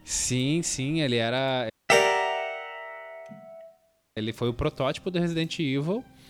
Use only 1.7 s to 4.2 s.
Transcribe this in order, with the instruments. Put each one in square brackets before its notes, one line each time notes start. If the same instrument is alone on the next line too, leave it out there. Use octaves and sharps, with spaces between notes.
[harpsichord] G4 A#4 D5 [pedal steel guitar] E5 F#5 A#5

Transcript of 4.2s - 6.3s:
Ele foi o protótipo do Resident Evil.